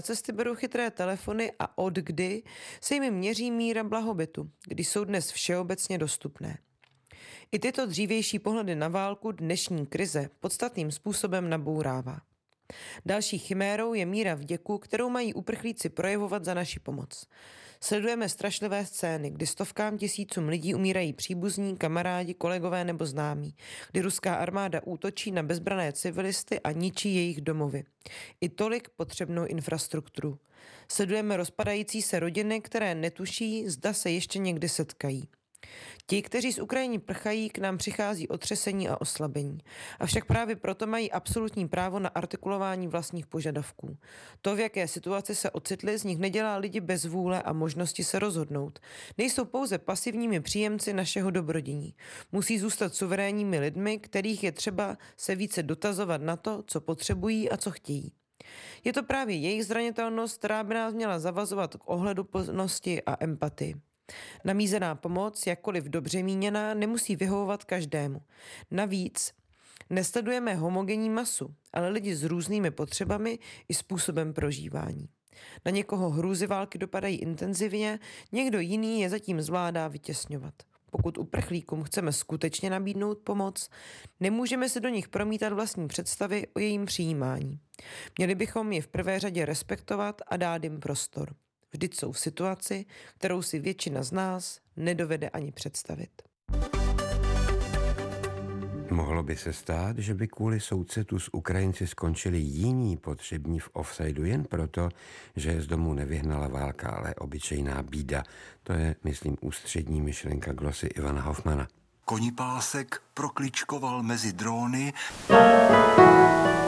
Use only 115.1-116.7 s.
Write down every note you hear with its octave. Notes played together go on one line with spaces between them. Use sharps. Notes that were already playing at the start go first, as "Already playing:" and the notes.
A3 A#3 C#5 D#5
G#4 A4 B4
E3 F#4
D5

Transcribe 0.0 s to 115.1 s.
cesty berou chytré telefony a od kdy se jim měří míra blahobytu, když jsou dnes všeobecně dostupné. I tyto dřívější pohledy na válku dnešní krize podstatným způsobem nabourává. Další chimérou je míra vděku, kterou mají uprchlíci projevovat za naši pomoc. Sledujeme strašlivé scény, kdy stovkám tisícům lidí umírají příbuzní, kamarádi, kolegové nebo známí, kdy ruská armáda útočí na bezbrané civilisty a ničí jejich domovy. I tolik potřebnou infrastrukturu. Sledujeme rozpadající se rodiny, které netuší, zda se ještě někdy setkají. Ti, kteří z Ukrajiny prchají, k nám přichází otřesení a oslabení. Avšak právě proto mají absolutní právo na artikulování vlastních požadavků. To, v jaké situaci se ocitli, z nich nedělá lidi bez vůle a možnosti se rozhodnout. Nejsou pouze pasivními příjemci našeho dobrodění. Musí zůstat suverénními lidmi, kterých je třeba se více dotazovat na to, co potřebují a co chtějí. Je to právě jejich zranitelnost, která by nás měla zavazovat k ohledu plnosti a empatii. Namízená pomoc, jakkoliv dobře míněná, nemusí vyhovovat každému. Navíc nesledujeme homogenní masu, ale lidi s různými potřebami i způsobem prožívání. Na někoho hrůzy války dopadají intenzivně, někdo jiný je zatím zvládá vytěsňovat. Pokud uprchlíkům chceme skutečně nabídnout pomoc, nemůžeme se do nich promítat vlastní představy o jejím přijímání. Měli bychom je v prvé řadě respektovat a dát jim prostor. Vždyť jsou v situaci, kterou si většina z nás nedovede ani představit. Mohlo by se stát, že by kvůli soucetu s Ukrajinci skončili jiní potřební v offsideu jen proto, že je z domu nevyhnala válka, ale obyčejná bída. To je, myslím, ústřední myšlenka glosy Ivana Hoffmana. Konipásek prokličkoval mezi dróny